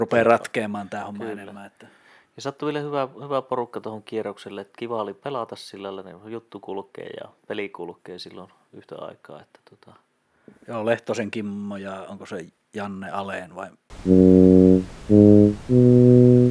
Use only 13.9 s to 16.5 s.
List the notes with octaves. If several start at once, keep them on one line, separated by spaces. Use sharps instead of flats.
F#2
G#2
B2